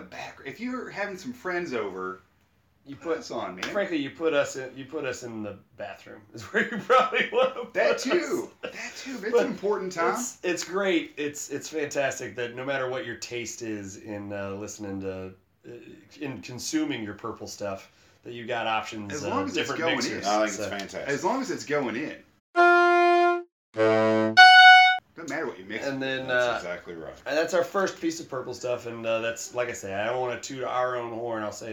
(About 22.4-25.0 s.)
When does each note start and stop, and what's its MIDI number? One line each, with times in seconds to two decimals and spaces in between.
22.57 23.35 65
23.77 24.27 45
24.38 24.93 78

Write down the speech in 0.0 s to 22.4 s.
back. If you're having some friends over, You put put us on, man. frankly, you put us in you put us in the bathroom is where you probably want to put that us. too. That too. It's But important time. It's, it's great. It's it's fantastic that no matter what your taste is in uh, listening to, in consuming your purple stuff, that you got options. As uh, long as it's going mixers. in. I think it's fantastic. As long as it's going in,